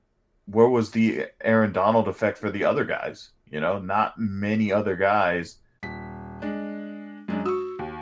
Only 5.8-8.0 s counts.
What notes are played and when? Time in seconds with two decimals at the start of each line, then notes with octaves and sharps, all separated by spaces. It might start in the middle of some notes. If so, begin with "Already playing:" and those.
5.83 D#1 B6
6.42 G#3 D4
7.28 F#2 G#3 D4
7.46 F#4 C#6 E6
7.79 D#2